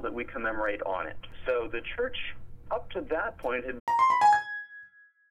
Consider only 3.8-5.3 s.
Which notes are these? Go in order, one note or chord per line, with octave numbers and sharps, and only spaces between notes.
A#5
C6
B5
G#5
G#6